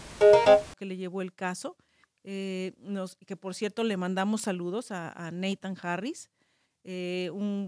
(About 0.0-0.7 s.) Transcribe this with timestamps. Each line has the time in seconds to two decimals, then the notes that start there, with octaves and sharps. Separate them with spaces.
0.21 G#3
0.33 A#3
0.46 G#3 C4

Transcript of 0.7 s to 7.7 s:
que le llevó el caso, eh, nos, que por cierto le mandamos saludos a, a Nathan Harris, eh, un